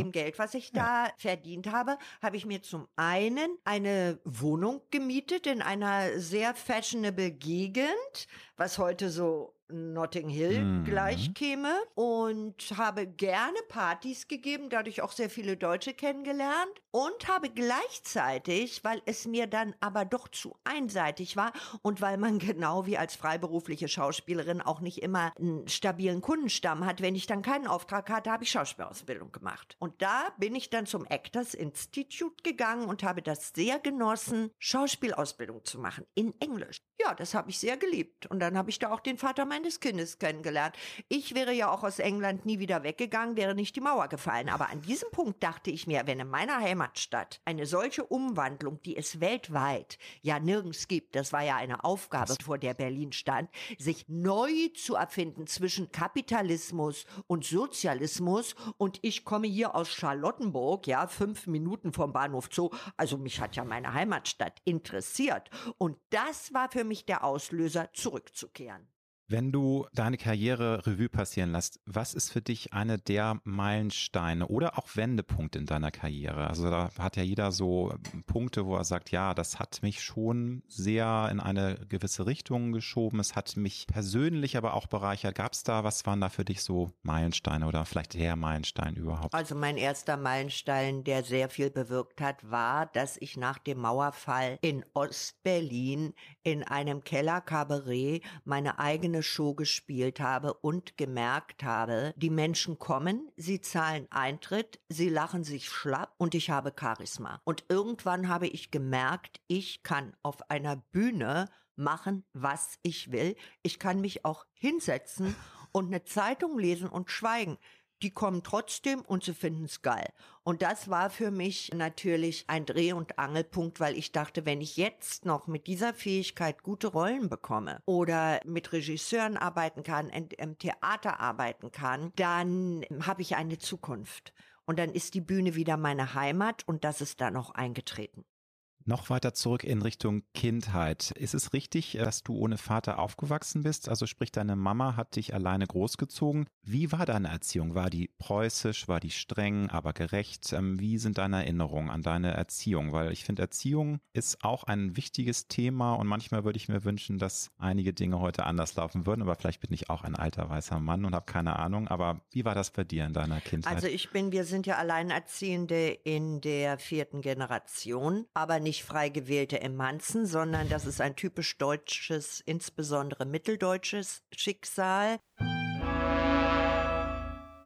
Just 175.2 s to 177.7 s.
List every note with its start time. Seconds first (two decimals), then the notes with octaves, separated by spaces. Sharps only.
175.40 A2 E3 B3 G5
175.82 G#1 D#2 E3 B3 C#4 E5 D6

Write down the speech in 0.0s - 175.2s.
dem Geld, was ich da ja. verdient habe, habe ich mir zum einen eine Wohnung gemietet in einer sehr fashionable Gegend, was heute so Notting Hill mhm. gleich käme und habe gerne Partys gegeben, dadurch auch sehr viele Deutsche kennengelernt und habe gleichzeitig, weil es mir dann aber doch zu einseitig war und weil man genau wie als freiberufliche Schauspielerin auch nicht immer einen stabilen Kundenstamm hat, wenn ich dann keinen Auftrag hatte, habe ich Schauspielausbildung gemacht. Und da bin ich dann zum Actors Institute gegangen und habe das sehr genossen, Schauspielausbildung zu machen in Englisch. Ja, das habe ich sehr geliebt und dann habe ich da auch den Vater meines Kindes kennengelernt. Ich wäre ja auch aus England nie wieder weggegangen, wäre nicht die Mauer gefallen. Aber an diesem Punkt dachte ich mir, wenn in meiner Heimatstadt eine solche Umwandlung, die es weltweit ja nirgends gibt, das war ja eine Aufgabe, vor der Berlin stand, sich neu zu erfinden zwischen Kapitalismus und Sozialismus. Und ich komme hier aus Charlottenburg, ja, fünf Minuten vom Bahnhof Zoo. Also mich hat ja meine Heimatstadt interessiert. Und das war für mich der Auslöser, zurückzukehren. Wenn du deine Karriere Revue passieren lässt, was ist für dich eine der Meilensteine oder auch Wendepunkte in deiner Karriere? Also da hat ja jeder so Punkte, wo er sagt, ja, das hat mich schon sehr in eine gewisse Richtung geschoben. Es hat mich persönlich aber auch bereichert. Gab es da, was waren da für dich so Meilensteine oder vielleicht der Meilenstein überhaupt? Also mein erster Meilenstein, der sehr viel bewirkt hat, war, dass ich nach dem Mauerfall in Ostberlin in einem Kellerkabarett meine eigene eine Show gespielt habe und gemerkt habe, die Menschen kommen, sie zahlen Eintritt, sie lachen sich schlapp und ich habe Charisma. Und irgendwann habe ich gemerkt, ich kann auf einer Bühne machen, was ich will. Ich kann mich auch hinsetzen und eine Zeitung lesen und schweigen. Die kommen trotzdem und sie finden es geil. Und das war für mich natürlich ein Dreh- und Angelpunkt, weil ich dachte, wenn ich jetzt noch mit dieser Fähigkeit gute Rollen bekomme oder mit Regisseuren arbeiten kann, im Theater arbeiten kann, dann habe ich eine Zukunft. Und dann ist die Bühne wieder meine Heimat und das ist dann auch eingetreten. Noch weiter zurück in Richtung Kindheit. Ist es richtig, dass du ohne Vater aufgewachsen bist? Also sprich, deine Mama hat dich alleine großgezogen. Wie war deine Erziehung? War die preußisch? War die streng, aber gerecht? Ähm, wie sind deine Erinnerungen an deine Erziehung? Weil ich finde, Erziehung ist auch ein wichtiges Thema und manchmal würde ich mir wünschen, dass einige Dinge heute anders laufen würden. Aber vielleicht bin ich auch ein alter weißer Mann und habe keine Ahnung. Aber wie war das bei dir in deiner Kindheit? Also ich bin, wir sind ja Alleinerziehende in der vierten Generation, aber nicht nicht frei gewählte Emanzen, sondern das ist ein typisch deutsches, insbesondere mitteldeutsches Schicksal.